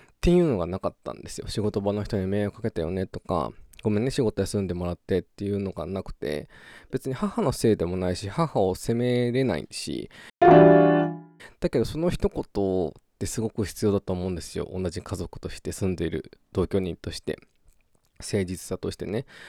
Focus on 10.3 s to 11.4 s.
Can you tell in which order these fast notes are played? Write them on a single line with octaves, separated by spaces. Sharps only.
F4 F#4 E3 D4 G3